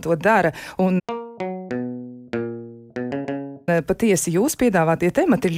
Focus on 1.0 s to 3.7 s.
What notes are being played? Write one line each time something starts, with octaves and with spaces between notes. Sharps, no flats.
A#3
F#3
B2
A#2
B2
C#3
C#3